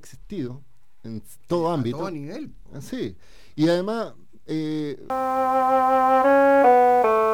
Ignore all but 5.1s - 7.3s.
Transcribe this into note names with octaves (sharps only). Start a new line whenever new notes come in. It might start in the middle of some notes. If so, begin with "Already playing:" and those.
Already playing: C4
C#4
B3
A3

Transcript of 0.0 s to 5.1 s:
ha existido en todo ámbito. A todo nivel. Ah, sí. Y además, eh,